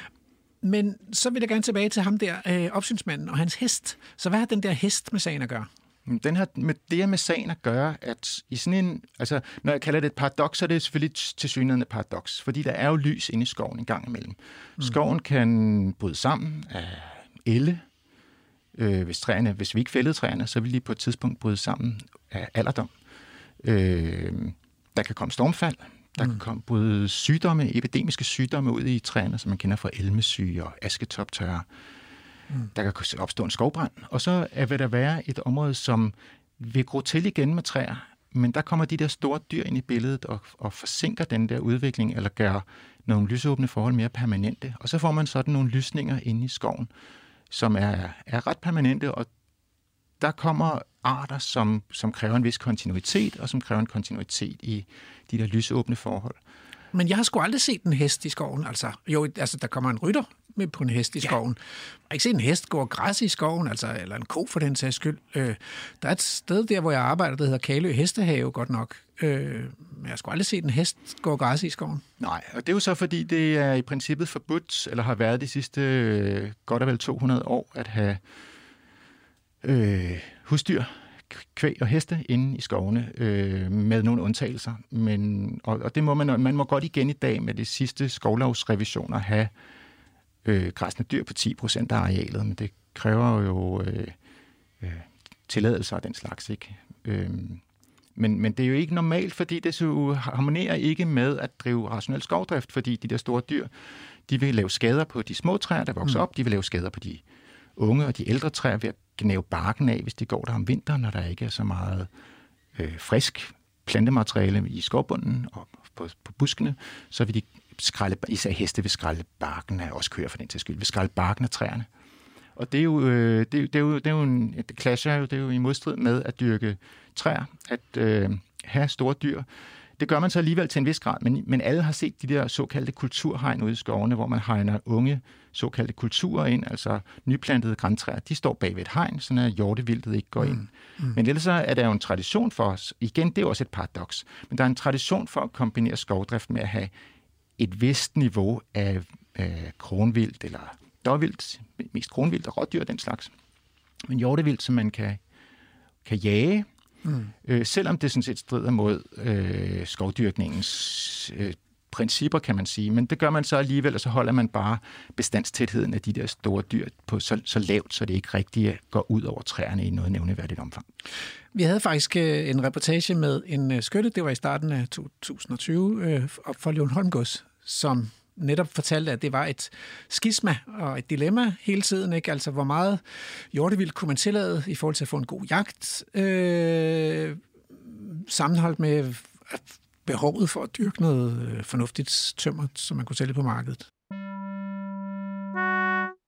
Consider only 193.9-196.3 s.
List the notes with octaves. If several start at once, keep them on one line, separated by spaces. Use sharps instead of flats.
G3
F#4